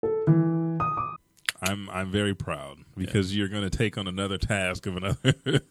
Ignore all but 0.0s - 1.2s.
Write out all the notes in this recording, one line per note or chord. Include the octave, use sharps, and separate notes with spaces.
A4
E3
D#6
D6